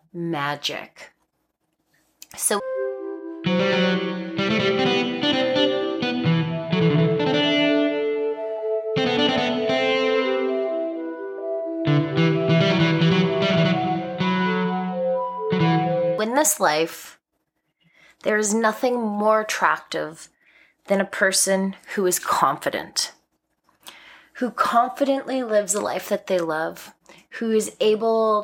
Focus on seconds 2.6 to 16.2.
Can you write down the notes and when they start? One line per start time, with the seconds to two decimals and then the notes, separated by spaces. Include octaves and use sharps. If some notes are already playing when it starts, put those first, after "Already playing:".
Already playing: C5
2.76 G4
2.99 E4
3.23 E4
3.46 F#3 C5
3.59 G3
3.69 F#3 G4
3.92 E4
4.15 E4
4.38 G3 C5
4.50 A3
4.60 G3
4.62 G4
4.79 C4
4.86 B3 E4
5.10 E4
5.23 D4
5.33 C4 C5
5.55 D4 G4
5.79 E4
6.02 B3 E4
6.26 E3 A5
6.49 E5
6.72 F#3 A4
6.81 E3
6.90 D3
6.96 E3 A4
7.19 D4 A5
7.26 C4
7.34 D4
7.43 E5
7.66 A4
7.89 A4
8.13 A5
8.36 E5
8.60 A4
8.83 A4
8.98 C4
9.06 B3 A5
9.19 D4
9.29 C4 E5
9.38 B3
9.53 A4
9.69 C4
9.76 A4
10.00 B4
10.23 G4
10.46 E5
10.69 E4
10.94 B4
11.16 G4
11.41 E5
11.63 E4
11.87 D3 B4
12.10 G4
12.17 E3
12.33 E5
12.49 E3
12.56 G3 E4
12.70 F#3
12.80 E3 B4
13.01 E3 G4
13.11 F#3
13.27 E5
13.42 G3
13.50 F#3 E4
13.57 E3
13.65 F#3
13.73 F#5
13.96 C5
14.20 F#3 B5
14.44 A4
14.67 F#5
14.91 C5
15.14 B5
15.37 A4
15.52 F#3
15.60 E3 F#5
15.84 C5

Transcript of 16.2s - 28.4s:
in this life, there is nothing more attractive than a person who is confident, who confidently lives a life that they love, who is able